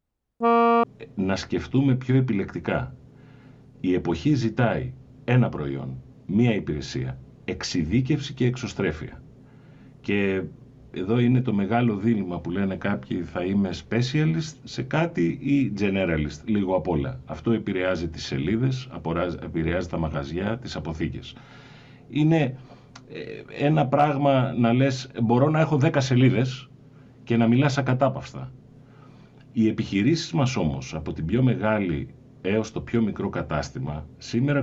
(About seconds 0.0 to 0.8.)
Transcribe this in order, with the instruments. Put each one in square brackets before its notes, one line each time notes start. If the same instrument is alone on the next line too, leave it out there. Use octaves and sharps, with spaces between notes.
[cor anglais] A#3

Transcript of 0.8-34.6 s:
να σκεφτούμε πιο επιλεκτικά. Η εποχή ζητάει ένα προϊόν, μία υπηρεσία, εξειδίκευση και εξωστρέφεια. Και εδώ είναι το μεγάλο δίλημα που λένε κάποιοι θα είμαι specialist σε κάτι ή generalist, λίγο απ' όλα. Αυτό επηρεάζει τις σελίδες, επηρεάζει τα μαγαζιά, τις αποθήκες. Είναι ε, ένα πράγμα να λες μπορώ να έχω 10 σελίδες και να μιλάς ακατάπαυστα. Οι επιχειρήσεις μας όμως, από την πιο μεγάλη έως το πιο μικρό κατάστημα, σήμερα